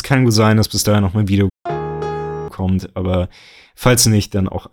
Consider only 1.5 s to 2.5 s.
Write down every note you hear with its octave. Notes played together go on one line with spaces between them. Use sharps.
F4
D#2 D#3 G#4
G#4